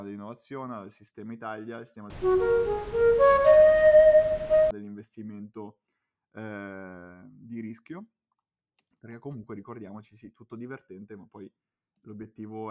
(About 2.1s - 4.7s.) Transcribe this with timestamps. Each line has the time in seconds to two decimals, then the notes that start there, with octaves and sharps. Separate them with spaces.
2.22 F#4
2.39 A#4
2.65 G#4
2.92 A#4
3.18 C#5
3.44 D#5
4.49 D#5